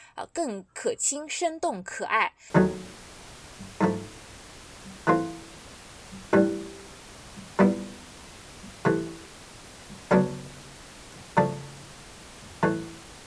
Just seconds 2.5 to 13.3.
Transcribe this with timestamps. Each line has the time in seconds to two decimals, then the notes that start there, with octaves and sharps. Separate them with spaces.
2.55 D#2 D#3 F#3 A3
3.81 G#2 F3 A3
5.07 E3 A3 C4 F4
6.33 A1 G2 E3 G3
7.59 A#2 G3 B3 E4
8.85 C3 E3 A3
10.11 D2 C#3 F#3 B3 D4
11.37 C#3 F3 A3 D4
12.63 A2 E3 A3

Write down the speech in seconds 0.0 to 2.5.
呃更可亲、生动、可爱。